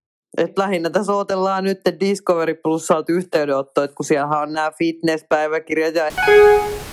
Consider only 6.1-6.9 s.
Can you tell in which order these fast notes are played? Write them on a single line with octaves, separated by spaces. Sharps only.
F#5 G#5 G#4